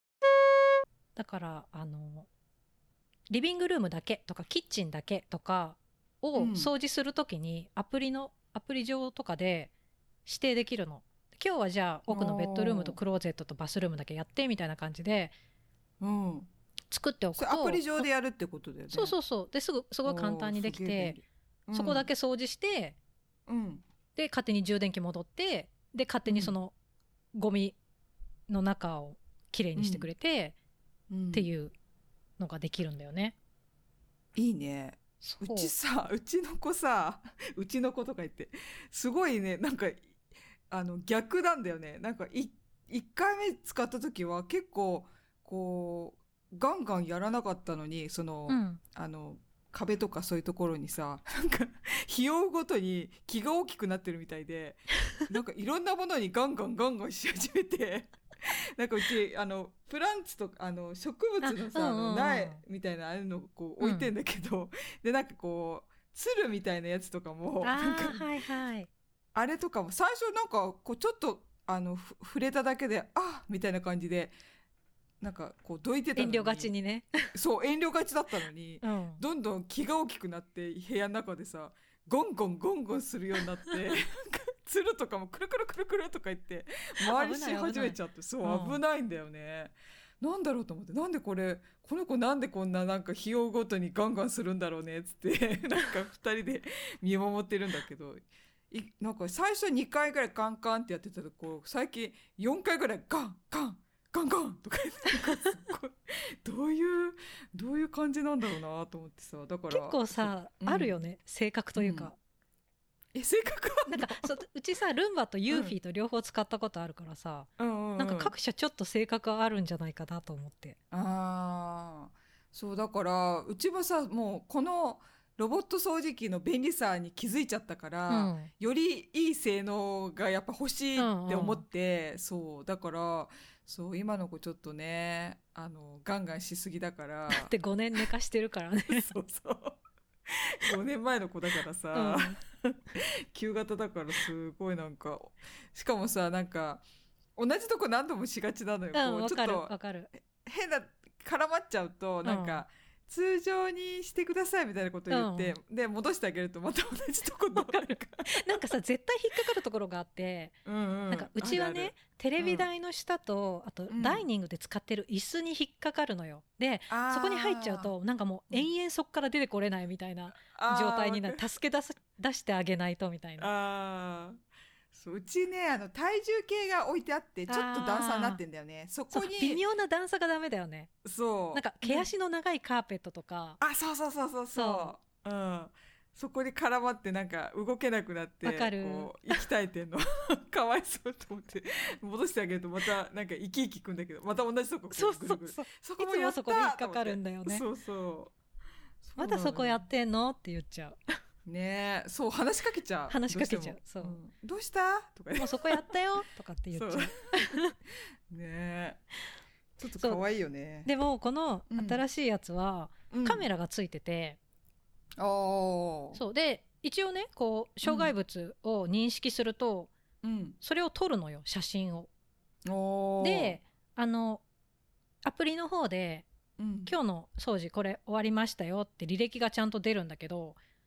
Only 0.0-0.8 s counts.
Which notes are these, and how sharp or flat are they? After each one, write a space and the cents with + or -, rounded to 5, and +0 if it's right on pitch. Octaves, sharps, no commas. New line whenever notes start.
C#5 -20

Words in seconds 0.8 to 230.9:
だから、あの、リビングルームだけとか、キッチンだけとかをうん掃除するときに、アプリの、アプリ上とかで指定できるの。今日はじゃあ、奥のベッドルームとクローゼットとバスルームだけやって、みたいな感じでうん。作っておくと。アプリ上でやるってことだよね。そうそうそう。で、すぐ、すごい簡単にできて、、そこだけ掃除して、うん。で、勝手に充電器戻って、で、勝手にその、ゴミの中をきれいにしてくれて、うん。っていうのができるんだよね。いいね。そううちさ、うちの子さ、うちの子とか言って、すごいね、なんか、あの、逆なんだよね。なんか、い、一回目使った時は結構、こう、ガンガンやらなかったのに、その、うん。あの、壁とかそういうところにさ、なんか、費用ごとに気が大きくなってるみたいで、なんかいろんなものにガンガンガンガンし始めて、なんかうち、あの、プランツとか、あの、植物のさ、苗みたいなああいうのをこう置いてんだけど、で、なんかこう、鶴みたいなやつとかも、なんか、はいはい。あれとかも、最初なんか、こう、ちょっと、あの、ふ触れただけで、あみたいな感じで、なんかこうどいてたの遠慮がちにね。そう遠慮がちだったのに うん。どんどん気が大きくなって部屋の中でさゴンゴンゴンゴンするようになって鶴とかもくるくるくるくるとか言って周りし始めちゃってそううん危ないんだよね。なんだろうと思ってなんでこれこの子なんでこんななんか日をごとにガンガンするんだろうねっつってなんか二人で見守ってるんだけど いなんか最初2回ぐらいカンカンってやってたとこ最近4回ぐらいガンガン ガンガンとか言ってどういうどういう感じなんだろうなと思ってさだから。結構さ、うん。あるよね。性格というか。え性格はなんか、そううちさ、ルンバとユーフィーと両方使ったことあるからさ、うん。うんうんなんか各社ちょっと性格あるんじゃないかなと思って。ああそうだからうちもさもうこのロボット掃除機の便利さに気づいちゃったから、うん。よりいい性能がやっぱ欲しいって思って、そう。だからそう今の子ちょっとねあのガンガンしすぎだから。だって5年寝かしてるからね。そうそう。5年前の子だからさ、旧型だからすごいなんかしかもさなんか同じとこ何度もしがちなのよ、うん、こうちょっとわかる。変な絡まっちゃうとなんか、通常にしてくださいみたいなこと言って、で戻してあげるとまた同じとこどかるかなんかさ、絶対引っかかるところがあって、ら、うんうん、なんかうちはね、テレビ台の下と、あとうん。ダイニングで使ってる椅子に引っかかるのよ。で、そこに入っちゃうと、なんかもう延々そこから出てこれないみたいな状態になる。助け出す、出してあげないとみたいな。そううちねあの体重計が置いてあってちょっと段差になってんだよね。そこに微妙な段差がダメだよね。そう。なんか毛足の長いカーペットとか、あそうそうそうそうそう。う。ん。そこに絡まってなんか動けなくなってわかる。こう息絶えてんの。かわいそうと思って。戻してあげるとまたなんか生き生きくんだけど。また同じとこそうそうそう。そいつもこもやったそこで引っかかるんだよね。そうそう。まだそこやっってんの？って言っちゃう。ねえそう話しかけちゃう。話しかけちゃう。そう。ん。どうした？とかもうそこやったよ。とかって言っちゃう。ねえ。ちょっと可愛いよね。でも、この新しいやつは、カメララがついてて、おー。そう。で、一応ね、こう、障害物を認識すると、うん。それを撮るのよ、写真を。で、あの、アプリの方で、うん。今日の掃除これ終わりましたよって履歴がちゃんと出るんだけど、